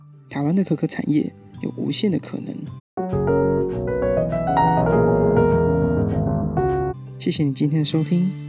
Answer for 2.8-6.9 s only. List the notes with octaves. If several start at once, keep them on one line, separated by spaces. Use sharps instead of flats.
F#3 F#4
F#1 G#4
F#2 A#4
F#3
F#3
B1
B1 B4
B1 C#5
E3 D#5
E3 E5
C#3 F#5
A#5
E3 F#5
B1 D#5
A#4
A#2 G#4
B1
G#3
E2 A#4
E2
C#3
E2
G#2
G#1
G#1
G#1
C#2 F#4